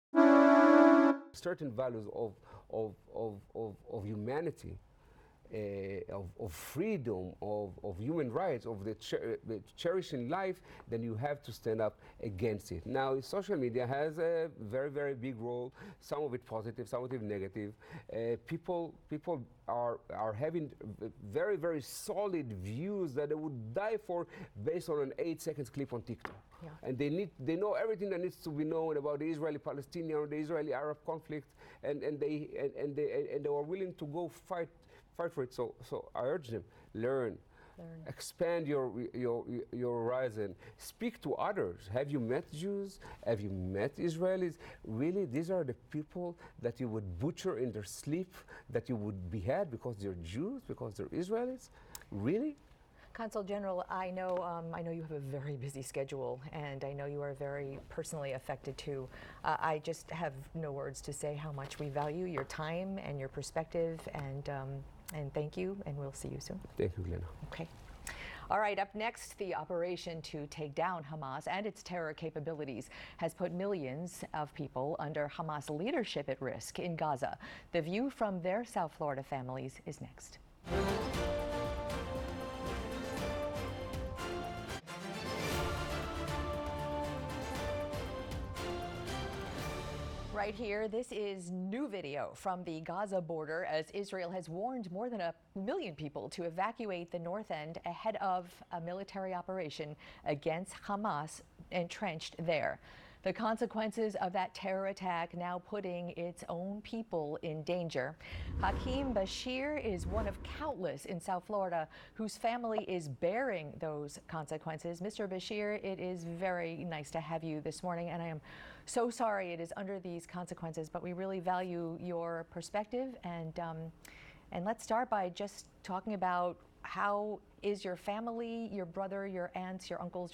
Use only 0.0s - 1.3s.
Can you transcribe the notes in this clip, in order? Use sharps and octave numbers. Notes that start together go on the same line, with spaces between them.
C#4 D4 E4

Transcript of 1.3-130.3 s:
certain values of, of, of, of, of humanity, of, of, freedom, of, of, human rights, of the, cher the, cherishing life, then you have to stand up against it. Now, social media has a very, very big role, some of it positive, some of it negative. Uh, people, people are, are having very, very solid views that they would die for based on an eight seconds clip on TikTok. Yeah. And they, need, they know everything that needs to be known about the Israeli-Palestinian or the Israeli-Arab conflict, and, and, they, and, and, they, and they are willing to go fight fight for it. So, so I urge them, learn. Learn. Expand your, your, your horizon. Speak to others. Have you met Jews? Have you met Israelis? Really, these are the people that you would butcher in their sleep, that you would behead because they're Jews, because they're Israelis? Really? Consul General, I know um, I know you have a very busy schedule, and I know you are very personally affected too. Uh, I just have no words to say how much we value your time and your perspective, and um, and thank you, and we'll see you soon. Thank you, Glenna. Okay. All right, up next, the operation to take down Hamas and its terror capabilities has put millions of people under Hamas leadership at risk in Gaza. The view from their South Florida families is next. Right here, this is new video from the Gaza border as Israel has warned more than a million people to evacuate the north end ahead of a military operation against Hamas entrenched there. The consequences of that terror attack now putting its own people in danger. Hakeem Bashir is one of countless in South Florida whose family is bearing those consequences. Mr. Bashir, it is very nice to have you this morning, and I am so sorry it is under these consequences, but we really value your perspective. And, um, and let's start by just talking about how is your family, your brother, your aunts, your uncles,